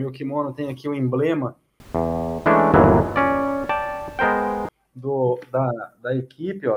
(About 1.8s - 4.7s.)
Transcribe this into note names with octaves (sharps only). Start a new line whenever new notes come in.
E2
E3 G#3 A3 C#4 D4
G1 D#2 A#2 D#3 E3 F#3
C#4 D5
D5 G5 A5
G#3 B3 A#4 C5 G5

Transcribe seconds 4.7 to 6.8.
do, da, da equipe, ó.